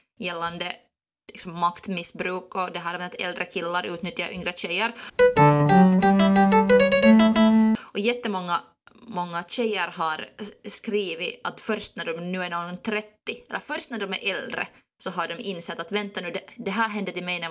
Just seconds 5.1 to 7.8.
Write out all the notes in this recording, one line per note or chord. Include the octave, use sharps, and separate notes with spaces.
B4
D3 A4
F#3 G4
G3 G4
E4
G4
A4
B4
C#5
C#5
A3 C#5
E4
A3 E4